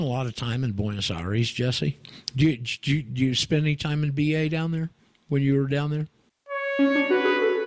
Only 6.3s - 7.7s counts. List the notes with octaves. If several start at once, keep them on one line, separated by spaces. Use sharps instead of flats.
C#5
C#4
D4
F#4 B4
G#4
A4